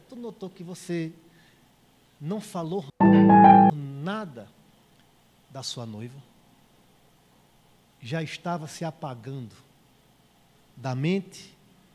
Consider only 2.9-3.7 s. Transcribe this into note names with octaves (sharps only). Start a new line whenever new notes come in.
A2 E3 G3 A5
G#5
G5